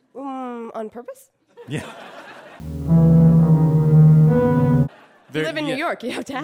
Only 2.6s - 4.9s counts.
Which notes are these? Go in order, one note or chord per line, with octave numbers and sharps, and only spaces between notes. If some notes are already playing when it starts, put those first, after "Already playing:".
Already playing: D#2 C#3
E3
D#3
D#3
D#2 C#3 B3